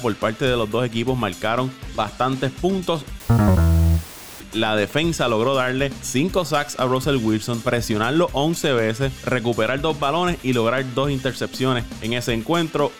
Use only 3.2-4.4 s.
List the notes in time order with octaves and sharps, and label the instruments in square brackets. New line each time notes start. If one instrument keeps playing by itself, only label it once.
[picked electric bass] A#2
G#2
F#2
E2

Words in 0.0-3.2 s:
Por parte de los dos equipos marcaron bastantes puntos